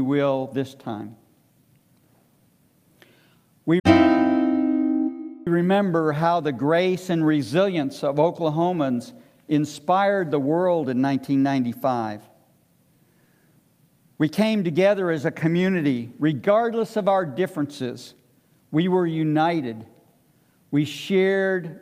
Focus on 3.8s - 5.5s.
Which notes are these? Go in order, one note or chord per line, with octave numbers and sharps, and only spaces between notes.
C4 D#4 E4 F5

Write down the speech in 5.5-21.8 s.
remember how the grace and resilience of Oklahomans inspired the world in 1995. We came together as a community, regardless of our differences. We were united. We shared